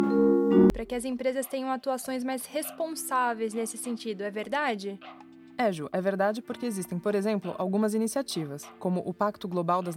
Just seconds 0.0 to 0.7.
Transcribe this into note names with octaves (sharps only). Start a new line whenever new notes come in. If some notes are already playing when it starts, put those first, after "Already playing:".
Already playing: G#3 C#4 F4
A#4
G3 A#3 D4 F#4